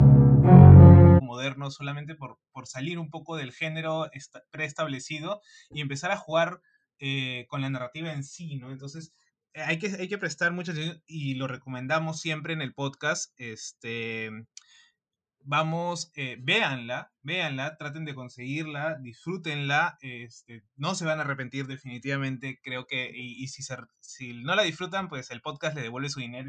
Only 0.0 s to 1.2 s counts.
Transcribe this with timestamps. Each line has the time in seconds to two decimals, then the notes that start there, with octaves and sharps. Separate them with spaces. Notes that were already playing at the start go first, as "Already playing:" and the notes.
Already playing: C#2 B2
0.42 F#2 C#3 F#3
0.76 F3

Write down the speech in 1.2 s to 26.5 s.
moderno solamente por, por salir un poco del género preestablecido y empezar a jugar eh, con la narrativa en sí, ¿no? Entonces, eh, hay que, hay que prestar mucha atención y lo recomendamos siempre en el podcast. Este, vamos, eh, véanla, véanla, traten de conseguirla, disfrútenla, este, no se van a arrepentir definitivamente, creo que, y, si, se, no la disfrutan, pues el podcast le devuelve su dinero